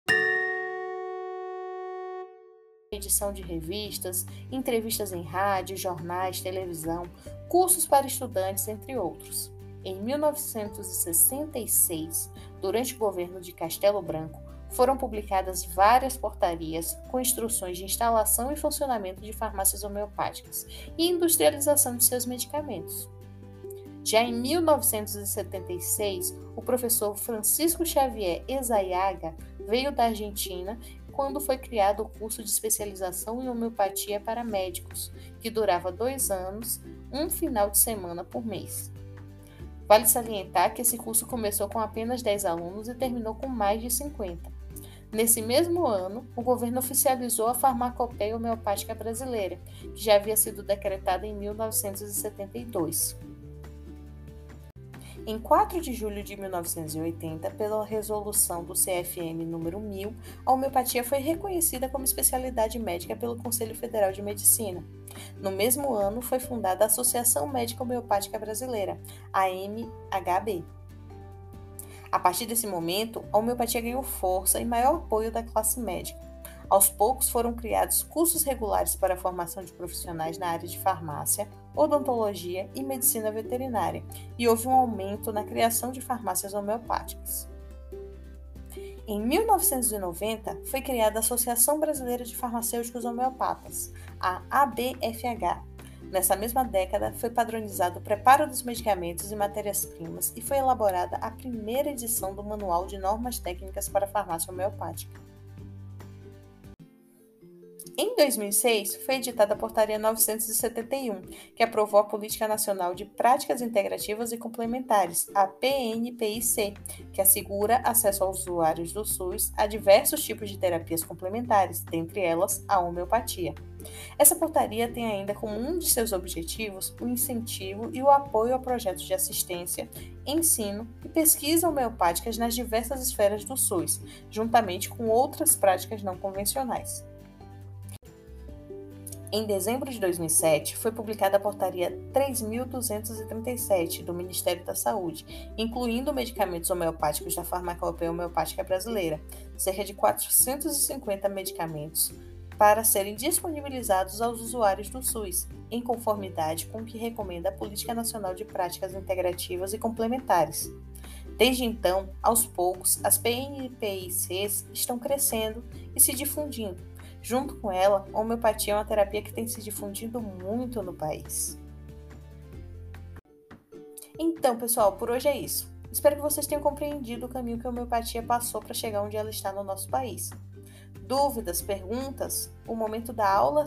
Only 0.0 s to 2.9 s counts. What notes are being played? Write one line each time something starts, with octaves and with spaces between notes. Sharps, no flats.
F#4 A4 A6 A#6 F7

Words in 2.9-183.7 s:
edição de revistas, entrevistas em rádio, jornais, televisão, cursos para estudantes, entre outros. Em 1966, durante o governo de Castelo Branco, foram publicadas várias portarias com instruções de instalação e funcionamento de farmácias homeopáticas e industrialização de seus medicamentos. Já em 1976, o professor Francisco Xavier Ezaiaga veio da Argentina quando foi criado o curso de especialização em homeopatia para médicos, que durava dois anos, um final de semana por mês. Vale salientar que esse curso começou com apenas 10 alunos e terminou com mais de 50. Nesse mesmo ano, o governo oficializou a farmacopeia homeopática brasileira, que já havia sido decretada em 1972. Em 4 de julho de 1980, pela resolução do CFM número 1000, a homeopatia foi reconhecida como especialidade médica pelo Conselho Federal de Medicina. No mesmo ano, foi fundada a Associação Médica Homeopática Brasileira, AMHB. A partir desse momento, a homeopatia ganhou força e maior apoio da classe médica. Aos poucos foram criados cursos regulares para a formação de profissionais na área de farmácia, odontologia e medicina veterinária, e houve um aumento na criação de farmácias homeopáticas. Em 1990, foi criada a Associação Brasileira de Farmacêuticos Homeopatas, a ABFH. Nessa mesma década, foi padronizado o preparo dos medicamentos e matérias-primas e foi elaborada a primeira edição do Manual de Normas Técnicas para a Farmácia Homeopática. Em 2006, foi editada a Portaria 971, que aprovou a Política Nacional de Práticas Integrativas e Complementares, a PNPIC, que assegura acesso aos usuários do SUS a diversos tipos de terapias complementares, dentre elas a homeopatia. Essa portaria tem ainda como um de seus objetivos o incentivo e o apoio a projetos de assistência, ensino e pesquisa homeopáticas nas diversas esferas do SUS, juntamente com outras práticas não convencionais. Em dezembro de 2007, foi publicada a Portaria 3.237 do Ministério da Saúde, incluindo medicamentos homeopáticos da Farmacopeia Homeopática Brasileira, cerca de 450 medicamentos, para serem disponibilizados aos usuários do SUS, em conformidade com o que recomenda a Política Nacional de Práticas Integrativas e Complementares. Desde então, aos poucos, as PNPICs estão crescendo e se difundindo, Junto com ela, homeopatia é uma terapia que tem se difundido muito no país. Então, pessoal, por hoje é isso. Espero que vocês tenham compreendido o caminho que a homeopatia passou para chegar onde ela está no nosso país. Dúvidas, perguntas? O momento da aula